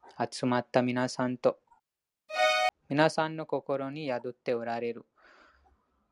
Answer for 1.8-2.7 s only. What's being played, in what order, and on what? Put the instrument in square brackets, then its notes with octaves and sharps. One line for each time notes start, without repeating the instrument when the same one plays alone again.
[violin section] D#5 F#5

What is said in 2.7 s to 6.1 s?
皆さんの心に宿っておられる